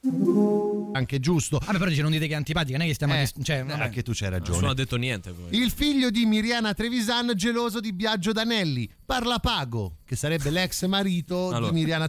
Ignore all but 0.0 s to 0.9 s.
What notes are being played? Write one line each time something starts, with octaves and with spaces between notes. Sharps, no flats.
C4
E3
G3
F4
G#3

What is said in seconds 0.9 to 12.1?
anche giusto. Ah, beh, però dice non dite che è antipatica, non è che stiamo... Eh, cioè, eh, vabbè. anche tu c'hai Nessuno ha ragione. detto niente poi. Il figlio di Miriana Trevisan geloso di Biagio Danelli, parla pago, che sarebbe l'ex marito Allora. di Miriana